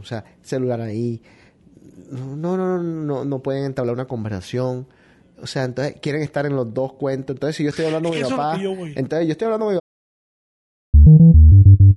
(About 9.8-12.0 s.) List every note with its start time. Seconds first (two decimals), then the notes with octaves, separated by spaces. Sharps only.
10.94 D2
11.06 D#3
11.20 E3
11.34 D#2
11.52 G2
11.65 G2
11.80 G2